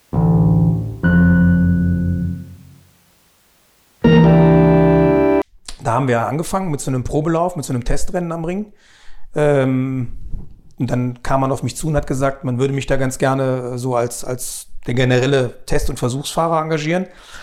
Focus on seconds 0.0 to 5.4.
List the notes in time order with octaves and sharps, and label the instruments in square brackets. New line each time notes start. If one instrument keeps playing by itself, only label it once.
[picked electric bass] A1 D2
[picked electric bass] F#1 F2 [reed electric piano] F3 F#6
[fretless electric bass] C#2 E3 A#3 [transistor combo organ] A#4 A#5
[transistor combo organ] D4 E4 G4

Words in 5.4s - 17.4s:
Da haben wir angefangen mit so einem Probelauf, mit so einem Testrennen am Ring. Ähm, und dann kam man auf mich zu und hat gesagt, man würde mich da ganz gerne so als, als der generelle Test- und Versuchsfahrer engagieren.